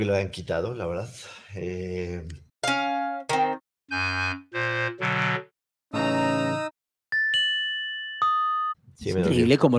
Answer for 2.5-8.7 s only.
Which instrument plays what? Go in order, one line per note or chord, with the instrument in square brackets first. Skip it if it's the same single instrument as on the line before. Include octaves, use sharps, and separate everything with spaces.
[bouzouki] C#4 F5
D#3 C4
[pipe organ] F#2 G#5 G6
A#2 C5
B2 D3 F#3
[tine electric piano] A2 C#3 E3 [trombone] C#4 [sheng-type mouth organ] D#4 D#6 E6 [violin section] A#5
[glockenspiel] A6
F#7
D#6